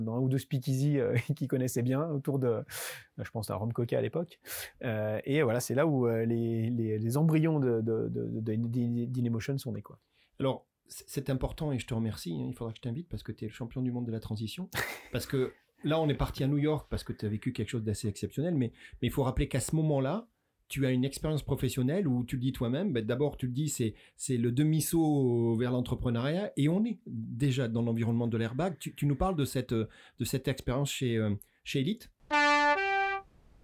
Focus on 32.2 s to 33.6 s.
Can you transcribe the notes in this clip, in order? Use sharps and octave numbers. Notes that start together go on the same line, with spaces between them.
D4
G4